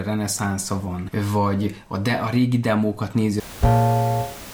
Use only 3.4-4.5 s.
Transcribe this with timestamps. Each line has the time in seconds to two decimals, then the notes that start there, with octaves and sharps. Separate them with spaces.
3.62 A#2 G#4 C#5 F5 A5